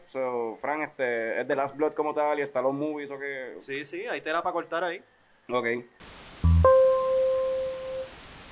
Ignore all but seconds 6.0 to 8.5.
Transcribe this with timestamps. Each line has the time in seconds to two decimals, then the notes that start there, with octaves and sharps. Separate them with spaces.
6.44 E2
6.65 C5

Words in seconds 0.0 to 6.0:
So, Frank este, es de Last Blood como tal y está los movies o que... Sí, sí, hay tela para cortar ahí. Ok.